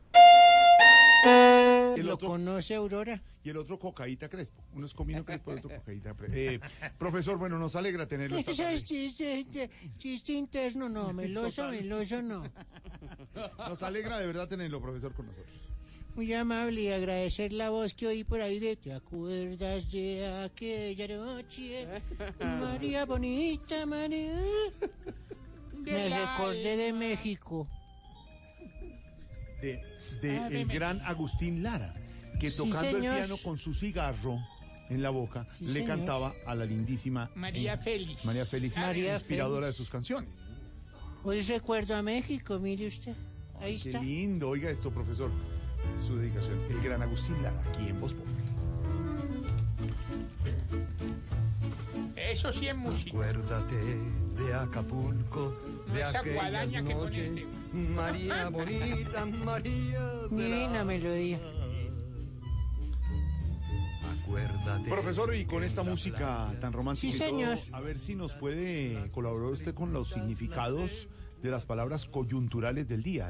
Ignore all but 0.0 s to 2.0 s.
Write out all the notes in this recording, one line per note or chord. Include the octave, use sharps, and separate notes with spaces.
F5
A#5
B3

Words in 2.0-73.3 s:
el lo otro- conoce Aurora. Y el otro cocaíta crespo. Uno es comino crespo, el otro cocaíta crespo. Eh, profesor, bueno, nos alegra tenerlo esta Eso tarde. es chiste, chiste, interno, no, meloso, meloso, no. Nos alegra de verdad tenerlo, profesor, con nosotros. Muy amable y agradecer la voz que oí por ahí de ¿Te acuerdas de aquella noche? María bonita, María. Me recordé de México. De, de Ah, de el gran Agustín Lara, que Sí, tocando el piano con su cigarro en la boca, Sí, le señor. cantaba a la lindísima María eh, Félix. María Félix, María inspiradora Félix. de sus canciones. Hoy recuerdo a México, mire usted. Ahí Qué está. lindo, oiga esto, profesor. Su dedicación, el gran Agustín Lara, aquí en Voz. Eso sí es música. Acuérdate de Acapulco, de esa aquellas guadaña que pone noches. María bonita, María de la... Divina melodía. Acuérdate. Profesor, y con esta música tan romántica, Sí, todo, señor. a ver si nos puede colaborar usted con los significados de las palabras coyunturales del día,